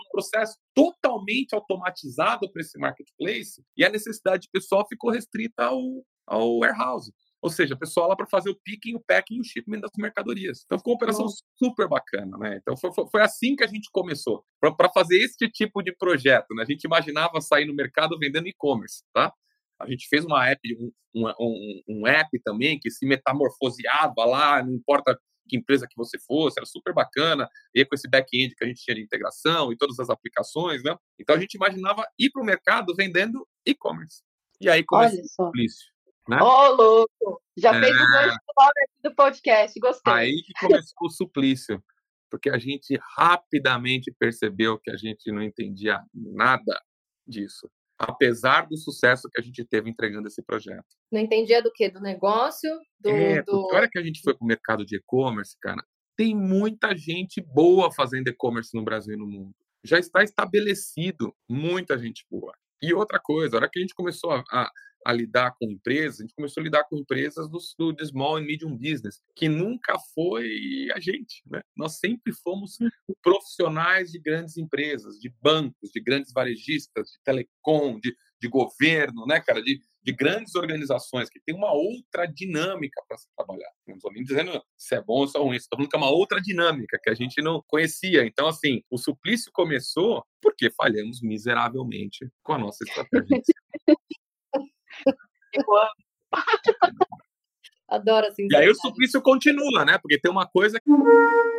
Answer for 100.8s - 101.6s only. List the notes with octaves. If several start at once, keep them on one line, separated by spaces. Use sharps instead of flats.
D4
C#4
A#4